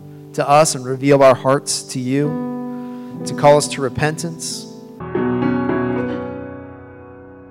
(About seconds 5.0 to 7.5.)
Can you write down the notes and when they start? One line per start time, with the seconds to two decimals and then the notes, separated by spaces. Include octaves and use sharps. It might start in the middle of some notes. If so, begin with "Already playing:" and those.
Already playing: E2 B2 F#3
5.15 B2 F#3
5.42 E2 C#4
5.69 B2 F#3 E4
5.90 C#4
5.96 F#2 B3
6.09 C#4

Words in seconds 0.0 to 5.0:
to us and reveal our hearts to you to call us to repentance,